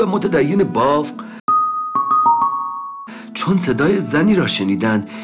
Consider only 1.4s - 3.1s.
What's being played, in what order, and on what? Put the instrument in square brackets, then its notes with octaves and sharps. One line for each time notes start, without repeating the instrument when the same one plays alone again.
[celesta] D#6
C#6
D#6
A#5
C#6